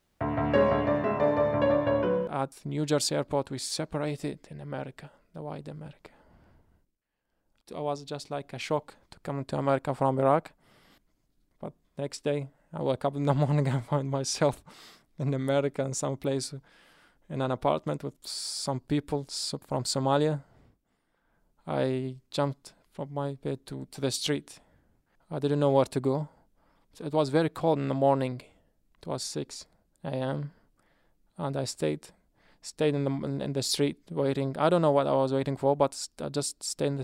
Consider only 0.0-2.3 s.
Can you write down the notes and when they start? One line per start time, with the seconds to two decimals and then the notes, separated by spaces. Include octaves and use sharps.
0.21 D2
0.37 D2
0.54 G#3 C#5
0.71 D2
0.87 D2 D5
1.04 G#3 E5
1.20 D3 D5
1.37 D2 D5
1.53 D2 D5
1.62 C#5
1.69 D2 D5
1.86 D2 C#5
2.03 F#3 B4